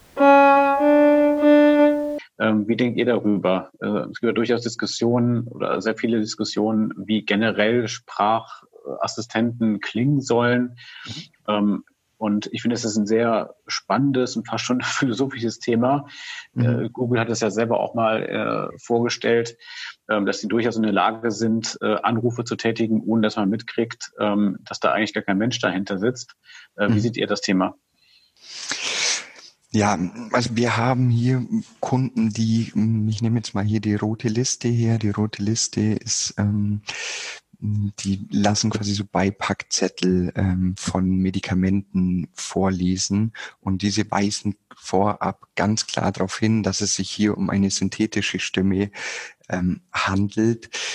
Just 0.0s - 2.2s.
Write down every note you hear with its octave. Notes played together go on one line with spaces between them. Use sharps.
C#4
D4
D4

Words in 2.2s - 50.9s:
Ähm, wie denkt ihr darüber? Äh, es gibt ja durchaus Diskussionen oder sehr viele Diskussionen, wie generell Sprachassistenten klingen sollen. Mhm. Ähm, und ich finde, es ist ein sehr spannendes und fast schon philosophisches Thema. Mhm. Äh, Google hat es ja selber auch mal äh, vorgestellt, ähm, dass sie durchaus in der Lage sind, äh, Anrufe zu tätigen, ohne dass man mitkriegt, ähm, dass da eigentlich gar kein Mensch dahinter sitzt. Äh, mhm. Wie seht ihr das Thema? Ja, also wir haben hier Kunden, die, ich nehme jetzt mal hier die rote Liste her. Die rote Liste ist ähm, die lassen quasi so Beipackzettel ähm, von Medikamenten vorlesen. Und diese weisen vorab ganz klar darauf hin, dass es sich hier um eine synthetische Stimme ähm, handelt,